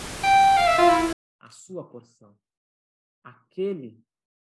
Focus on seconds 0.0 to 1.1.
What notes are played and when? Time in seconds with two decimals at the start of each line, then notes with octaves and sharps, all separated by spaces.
0.23 G5
0.57 F5
0.67 E5
0.78 F4
0.89 E4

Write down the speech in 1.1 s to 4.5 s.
a sua porção. Aquele